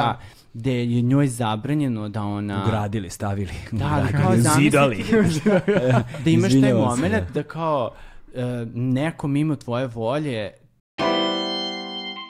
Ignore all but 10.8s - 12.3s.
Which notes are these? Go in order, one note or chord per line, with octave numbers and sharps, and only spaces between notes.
G3 B3 E4 B4 C5 B5 C6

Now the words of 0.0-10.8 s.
da. Gde je njoj zabranjeno da ona... Ugradili, stavili. Da, ugradili, kao zidali. da imaš taj moment da kao e, neko mimo tvoje volje